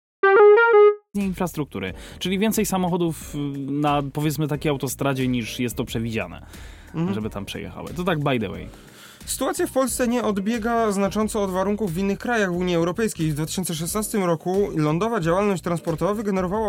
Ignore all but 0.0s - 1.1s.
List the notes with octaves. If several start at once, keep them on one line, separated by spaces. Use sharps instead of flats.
G4
A#4
G#4
A#4
G#4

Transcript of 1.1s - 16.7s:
nie infrastruktury. Czyli więcej samochodów na powiedzmy takiej autostradzie niż jest to przewidziane, żeby tam przejechały. To tak by the way. Sytuacja w Polsce nie odbiega znacząco od warunków w innych krajach Unii Europejskiej. W 2016 roku lądowa działalność transportowa wygenerowała